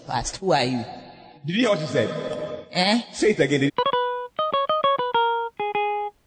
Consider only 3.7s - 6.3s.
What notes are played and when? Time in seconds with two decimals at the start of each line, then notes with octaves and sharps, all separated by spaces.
3.78 B4
3.86 C#5
3.93 B4
4.39 D#5
4.54 C#5
4.69 D#5
4.84 C#5
4.99 B4
5.14 A#4
5.60 G#4
5.75 G#4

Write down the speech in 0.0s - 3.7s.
past, who are you? Did you hear what you said? Eh? Say it again. Hear?